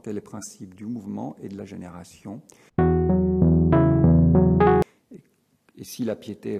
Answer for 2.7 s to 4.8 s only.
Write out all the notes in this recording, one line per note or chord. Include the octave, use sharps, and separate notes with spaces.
E2 F#4
F#3
E2
C#3 E4
E2
F#3
G#4
F#4